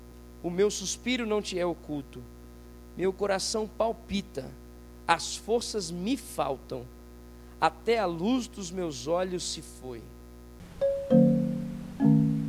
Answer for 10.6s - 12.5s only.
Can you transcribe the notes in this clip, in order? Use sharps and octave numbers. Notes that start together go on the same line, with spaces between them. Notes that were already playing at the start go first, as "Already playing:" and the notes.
Already playing: F3
C#5
D#3 F#3 A#3 C#4 C5
D#3 A3 C#4